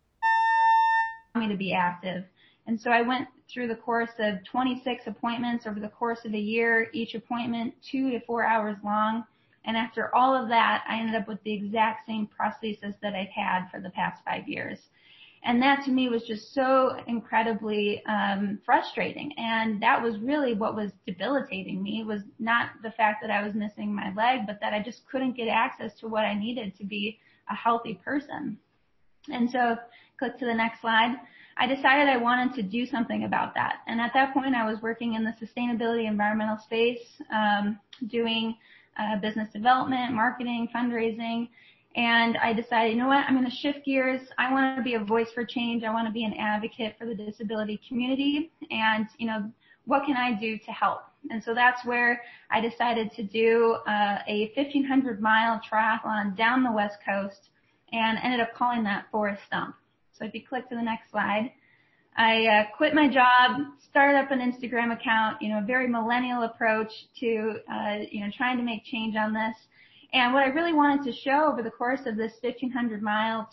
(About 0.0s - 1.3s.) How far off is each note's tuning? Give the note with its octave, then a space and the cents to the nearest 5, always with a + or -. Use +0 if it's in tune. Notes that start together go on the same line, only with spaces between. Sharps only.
A5 +40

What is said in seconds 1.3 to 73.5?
me to be active. And so I went through the course of 26 appointments over the course of a year, each appointment two to four hours long. And after all of that, I ended up with the exact same prosthesis that I've had for the past five years. And that to me was just so incredibly um, frustrating. And that was really what was debilitating me was not the fact that I was missing my leg, but that I just couldn't get access to what I needed to be a healthy person. And so click to the next slide. I decided I wanted to do something about that. And at that point, I was working in the sustainability environmental space, um, doing uh, business development, marketing, fundraising. And I decided, you know what, I'm going to shift gears. I want to be a voice for change. I want to be an advocate for the disability community. And, you know, what can I do to help? And so that's where I decided to do uh, a 1500 mile triathlon down the West Coast and ended up calling that Forest Stump. So if you click to the next slide, I uh, quit my job, started up an Instagram account, you know, a very millennial approach to, uh, you know, trying to make change on this. And what I really wanted to show over the course of this 1500 mile,